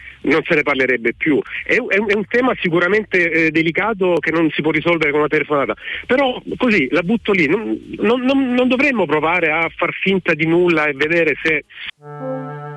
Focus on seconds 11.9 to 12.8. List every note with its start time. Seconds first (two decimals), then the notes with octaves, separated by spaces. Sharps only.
12.00 D3
12.20 C4